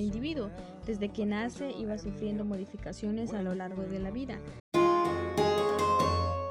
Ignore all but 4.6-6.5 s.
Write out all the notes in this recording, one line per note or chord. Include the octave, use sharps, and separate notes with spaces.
G#3 F4
F2 F#4
G#3 G#4
C#5
F2
C5
F2 C#5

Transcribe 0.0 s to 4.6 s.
individuo, desde que nace y va sufriendo modificaciones a lo largo de la vida,